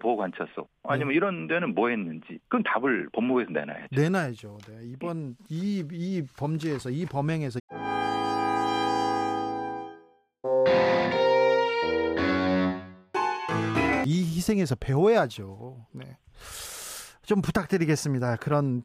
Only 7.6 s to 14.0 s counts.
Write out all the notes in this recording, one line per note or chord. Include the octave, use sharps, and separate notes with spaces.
A1 E3 B3 G#4 G5
C3
F3 G#3 B3
C3 A#4
E2
F#2 F#3
F#4 G#5 A5 C6
A2 E3
D#2 C#3 E4 B6 D#7
C4 D4 F#5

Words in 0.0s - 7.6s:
보호 관찰소 아니면 네. 이런 데는 뭐 했는지 그건 답을 법무부에서 내놔야죠. 내놔야죠. 네. 이번 이, 이 범죄에서 이 범행에서